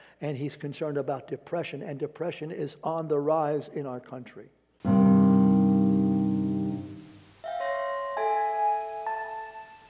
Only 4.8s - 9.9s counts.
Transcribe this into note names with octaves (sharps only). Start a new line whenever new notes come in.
G2 C3 D#3
E5 F5 G5
C#5 C6 A#6
A4 E5 G#5
A5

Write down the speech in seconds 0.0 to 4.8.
And he's concerned about depression. And depression is on the rise in our country.